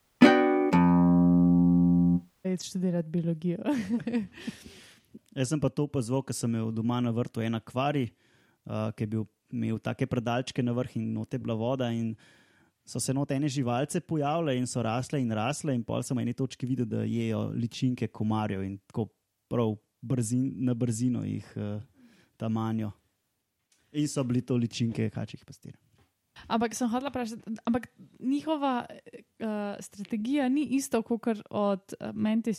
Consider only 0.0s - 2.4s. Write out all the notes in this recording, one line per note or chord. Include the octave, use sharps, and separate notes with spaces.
B3 D4 F#4 G5
F2